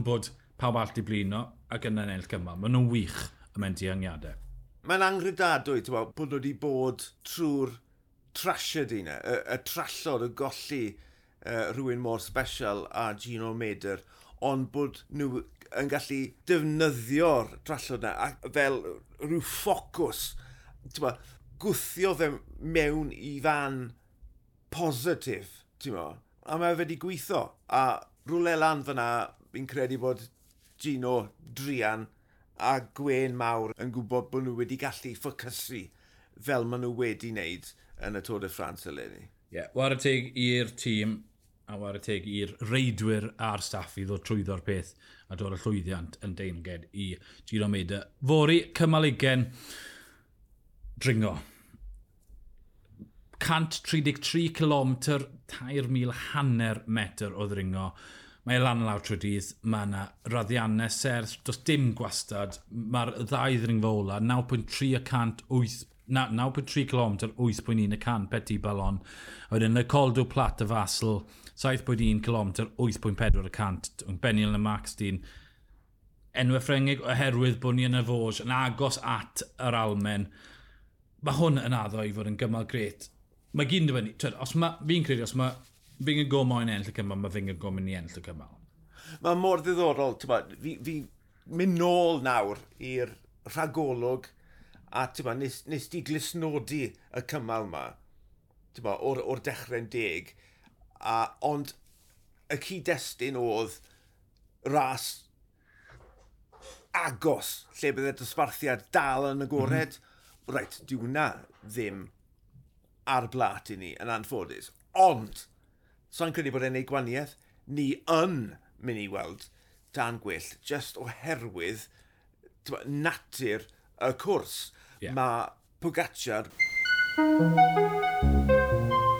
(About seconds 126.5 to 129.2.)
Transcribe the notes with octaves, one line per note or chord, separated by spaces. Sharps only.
C7
F#6
D#4
E3
F#5
G#4
F#5
C#2
C5
A#2
C6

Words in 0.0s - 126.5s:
bod pawb all i blino ac yn ennill gymal. Maen nhw'n wych yn mynd i angiadau. Mae'n anghrydadwy, ti'n bod, bod nhw wedi bod trwy'r trasiad un, y, y trallod, y golli uh, rhywun mor special a Gino Mader, ond bod nhw yn gallu defnyddio'r trallod yna, fel rhyw ffocws gwthio fe mewn i fan positif, ti'n mo? A mae fe wedi gweithio. A rhywle lan fyna, fi'n credu bod Gino, Drian a Gwen Mawr yn gwybod bod nhw wedi gallu ffocysu fel maen nhw wedi wneud yn y Tôr de France eleni. Ie, yeah, war y teg i'r tîm a war y teg i'r reidwyr a'r staff i ddod trwyddo'r peth a dod y llwyddiant yn deinged i Giro Meda. Fori, cymal 20 dringo. 133 km, 3,000 hanner metr o ddringo. Mae lan lawr trwy dydd, mae yna raddiannau serth, does dim gwastad, mae'r ddau ddringfa ola, 9.3 km, 8.1 y cant peti balon. A wedyn y Coldw Plat y Fasl, 7.1 km, 8.4 y cant. Yn Benil y Max dyn, enwau ffrengig oherwydd bod ni yn y fos yn agos at yr Almen mae hwn yn addo i fod yn gymal gret. Mae gyn dweud, twyd, os mae, fi'n credu, os mae fi'n go moyn enll y cymal, mae fi'n go mynd i enll y cymal. Mae mor ddiddorol, ti'n bod, fi, fi mynd nôl nawr i'r rhagolwg a ti'n bod, nes, nes di glisnodi y cymal yma, ti'n bod, o'r, or dechrau'n deg, a, ond y cyd-destun oedd ras agos lle byddai dosbarthiad dal yn agored. Mm -hmm reit, dyw hwnna ddim ar blat i ni yn anffodus. Ond, so'n credu bod e'n ei gwaniaeth, ni yn mynd i weld dan gwyllt, just oherwydd natur y cwrs. Yeah. Mae Pogacar